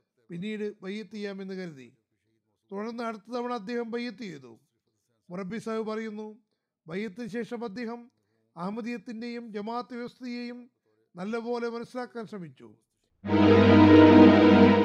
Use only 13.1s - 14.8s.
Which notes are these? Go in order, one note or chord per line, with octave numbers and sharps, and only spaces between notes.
G2 G#3 B3 D#4 E4 A#4